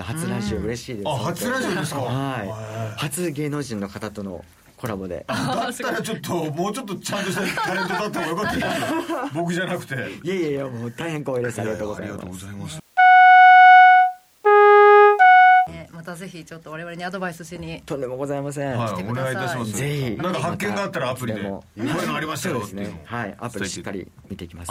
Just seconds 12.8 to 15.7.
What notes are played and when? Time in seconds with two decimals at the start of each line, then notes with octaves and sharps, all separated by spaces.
12.99 F#5
14.46 G#4
15.20 F#5